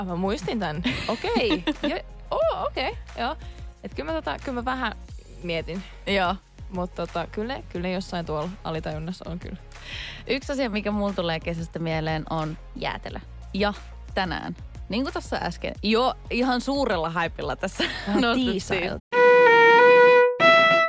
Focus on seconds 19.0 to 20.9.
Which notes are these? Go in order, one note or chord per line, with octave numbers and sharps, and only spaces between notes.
B4
A#4
B4
E5